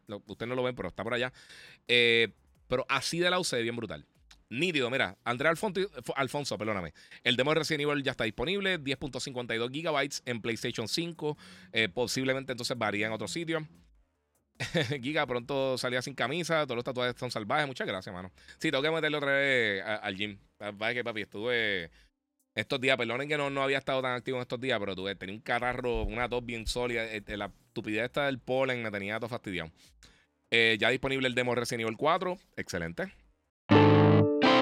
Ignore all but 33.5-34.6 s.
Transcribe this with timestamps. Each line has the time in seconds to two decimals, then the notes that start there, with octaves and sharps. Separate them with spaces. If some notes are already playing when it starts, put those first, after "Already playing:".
33.71 G#2 D#3 D4 A4
34.43 C4 E4 C5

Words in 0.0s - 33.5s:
Ustedes no lo ven, pero está por allá. Eh, pero así de la UC, bien brutal. Nítido, mira, Andrea Alfonso, Alfonso, perdóname. El demo de Resident Evil ya está disponible, 10.52 gigabytes en PlayStation 5. Eh, posiblemente entonces varía en otro sitio. Giga pronto salía sin camisa, todos los tatuajes son salvajes. Muchas gracias, mano. Sí, tengo que meterle otra vez al gym. Vaya que papi, estuve estos días, perdonen que no, no había estado tan activo en estos días, pero tuve, tenía un cararro, una tos bien sólida. eh, eh, La estupidez esta del polen me tenía todo fastidiado. Eh, ya disponible el demo Resident Evil 4, excelente.